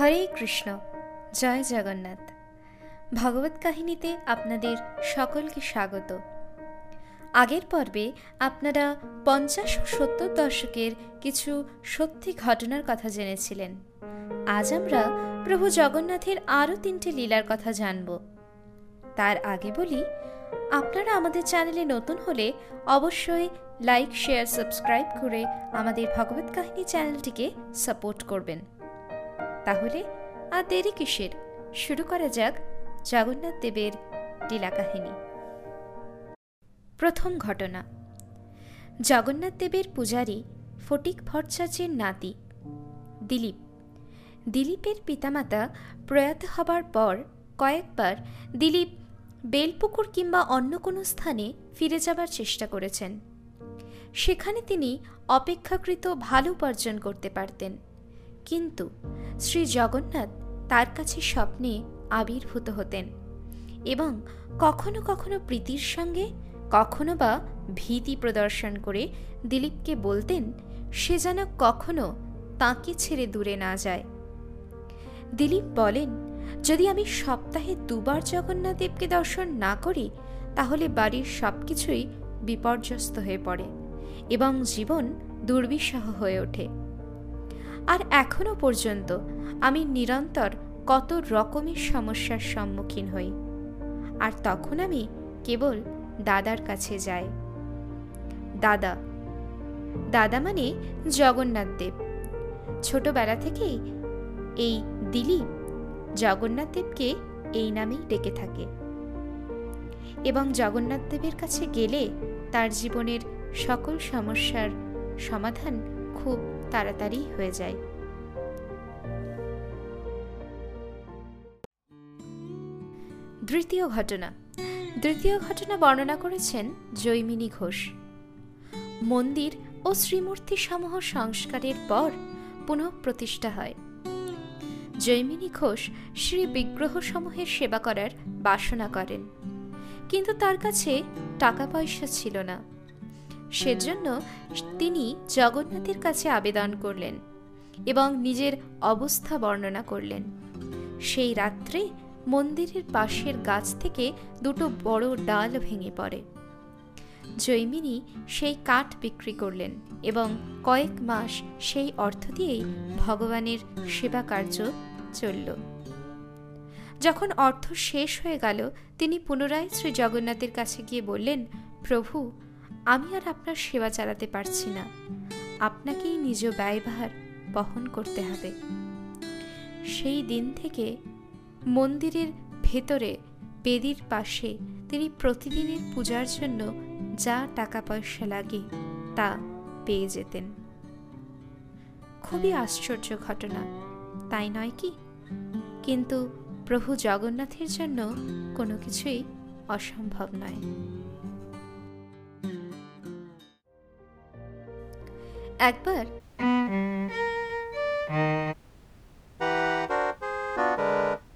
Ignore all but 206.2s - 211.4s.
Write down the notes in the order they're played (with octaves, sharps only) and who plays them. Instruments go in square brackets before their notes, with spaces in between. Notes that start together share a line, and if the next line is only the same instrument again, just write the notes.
[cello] B3
G3
A#4
D5
D#3
[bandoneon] E3 G4 B4 F#5 A#5
D4 F#4 A#4 C5
G#4 C5
B3 D4 F4 F#4
D3 G#3 D4 A#4 B4